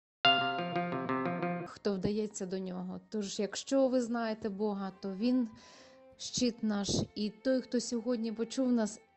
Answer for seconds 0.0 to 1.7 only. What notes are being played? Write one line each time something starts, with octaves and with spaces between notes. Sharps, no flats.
C3 F5
C3
F3
F3
C3
C3
F3
F3